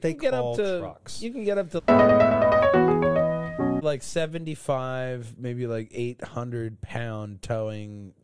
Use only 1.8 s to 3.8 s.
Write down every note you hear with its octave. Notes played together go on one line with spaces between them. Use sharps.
A2 G#3 B3 E5
D#5
D#5
E5
E5
D#5
D#5
C#5
E3 B3 F#4
G#4
C#5
D#5
B2 F#3 C#4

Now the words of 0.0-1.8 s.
they can get call up to trucks. you can get up to